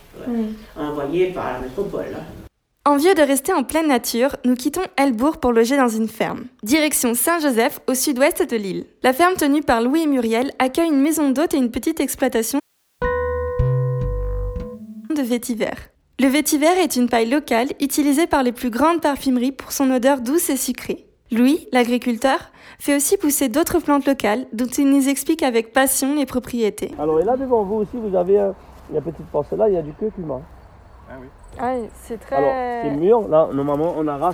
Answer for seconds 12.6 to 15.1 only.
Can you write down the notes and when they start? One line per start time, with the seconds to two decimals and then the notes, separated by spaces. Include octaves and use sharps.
13.02 D#2 B3 B4 C6 A#6
13.59 C3
14.01 G1
14.56 G#3 A3